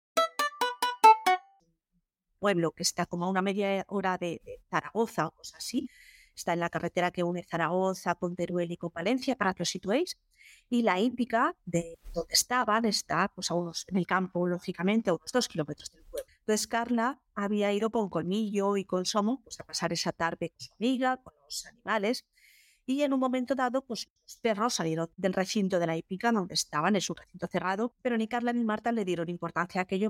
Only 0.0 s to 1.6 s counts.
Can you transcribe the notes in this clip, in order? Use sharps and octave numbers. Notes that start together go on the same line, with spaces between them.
E5
D5
B4
B4
A4
F#4